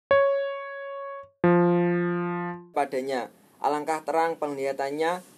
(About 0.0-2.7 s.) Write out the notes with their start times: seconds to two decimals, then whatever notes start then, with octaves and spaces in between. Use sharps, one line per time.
0.11 C#5
1.44 F3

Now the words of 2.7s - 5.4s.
padanya. Alangkah terang penglihatannya